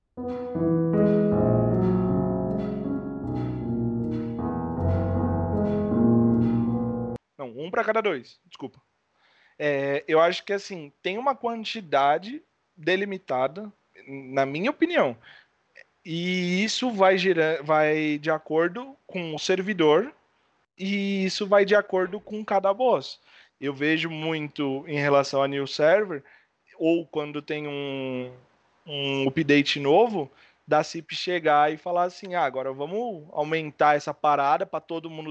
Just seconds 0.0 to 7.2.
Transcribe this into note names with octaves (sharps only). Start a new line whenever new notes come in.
B3
E3
G#3
A#1
F#3
C#3
G#3
C#4
B1
A#2
D#3
E2
F#1
E2
G#3
A#2
B1
B3